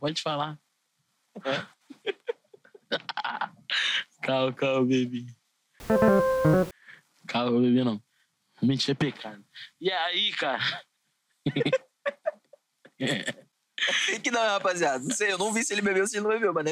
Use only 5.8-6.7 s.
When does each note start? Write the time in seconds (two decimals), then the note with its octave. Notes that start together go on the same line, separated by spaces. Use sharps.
5.90 A3 C5
6.02 A3
6.08 G3
6.45 D#3
6.53 F#3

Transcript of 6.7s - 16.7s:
Calma, bebê, não. Mentir é pecado. E aí, cara? Fake não, rapaziada. Não sei, eu não vi se ele bebeu ou se ele não bebeu, mas não